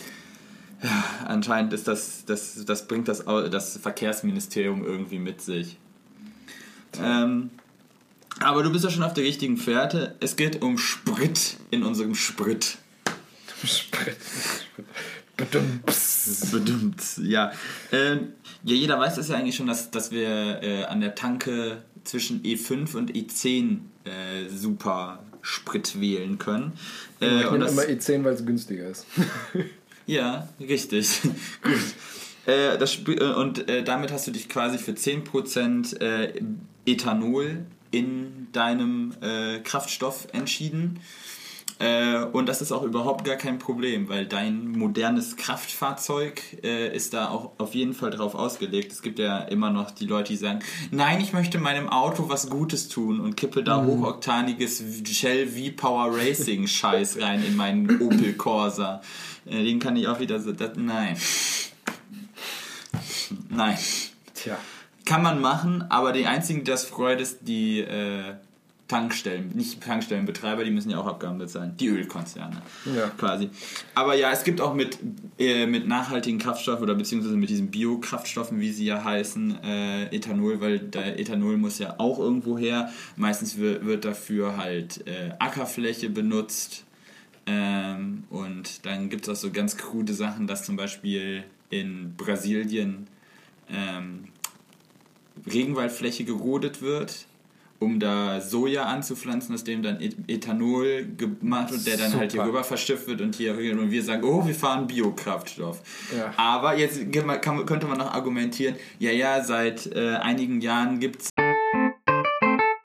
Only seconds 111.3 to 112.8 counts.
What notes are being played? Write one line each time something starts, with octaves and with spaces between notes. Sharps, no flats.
D3 A4
A3 C4
D3 C5
D5
A3 C4 C5
A4